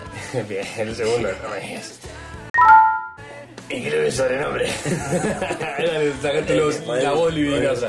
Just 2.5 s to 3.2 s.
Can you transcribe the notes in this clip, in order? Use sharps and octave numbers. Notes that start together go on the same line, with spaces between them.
A5 B5 E6 F6 A#6